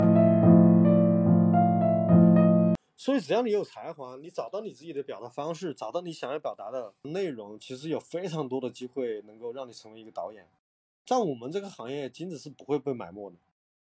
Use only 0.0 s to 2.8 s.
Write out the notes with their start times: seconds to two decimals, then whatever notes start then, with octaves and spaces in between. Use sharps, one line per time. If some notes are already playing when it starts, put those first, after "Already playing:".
Already playing: A2 F3 D#5
0.15 E5
0.43 A2 F3 D#5
0.85 D5
1.26 A2 F3
1.53 F5
1.81 E5
2.09 A2 F3 D#5
2.36 D#5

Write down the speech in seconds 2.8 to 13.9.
所以，只要你有才华，你找到你自己的表达方式，找到你想要表达的内容，其实有非常多的机会能够让你成为一个导演。在我们这个行业，金子是不会被埋没的，